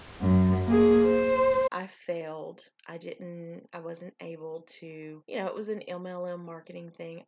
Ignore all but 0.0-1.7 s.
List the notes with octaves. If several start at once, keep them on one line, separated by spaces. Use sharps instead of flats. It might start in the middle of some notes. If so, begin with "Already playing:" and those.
F#2
A#3 G#4
C5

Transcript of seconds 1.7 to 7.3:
I failed. I didn't I wasn't able to you know it was an MLM marketing thing.